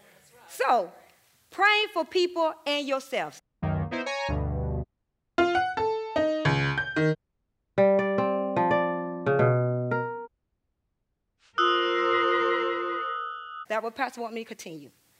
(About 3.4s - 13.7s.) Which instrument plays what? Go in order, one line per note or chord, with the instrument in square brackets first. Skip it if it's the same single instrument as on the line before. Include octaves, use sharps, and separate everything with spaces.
[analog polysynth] C#2 F#2 D#3 A#3
B3 D#4 E4 C5
C#5 G#5 A#5
D2 G2 B2
[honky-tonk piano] F4
F#5
A4
D#4
C#2
G6
D#3
[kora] G3
D5
C4
F3
D5
C#3
B2
A#4
[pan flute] F4 [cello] A#4 C5 [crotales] D#6 E6 F#6